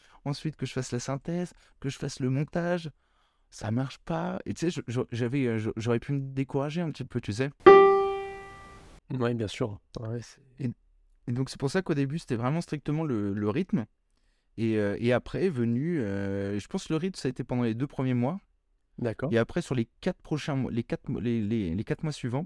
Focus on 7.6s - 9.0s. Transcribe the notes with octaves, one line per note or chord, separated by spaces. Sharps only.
G4